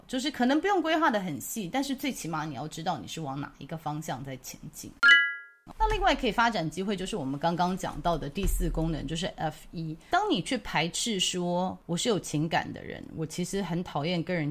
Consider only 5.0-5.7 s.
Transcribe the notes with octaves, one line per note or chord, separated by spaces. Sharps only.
F6 G#6 B6 F#7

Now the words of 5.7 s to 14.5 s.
那另外可以发展机会，就是我们刚刚讲到的第四功能，就是 F 一。当你去排斥说我是有情感的人，我其实很讨厌跟人。